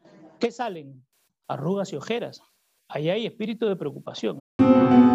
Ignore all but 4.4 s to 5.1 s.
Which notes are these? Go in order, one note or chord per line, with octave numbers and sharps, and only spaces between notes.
B2 C4
B3
B2
B3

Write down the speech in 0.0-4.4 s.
¿Qué salen? Arrugas y ojeras. Ahí hay espíritu de preocupación.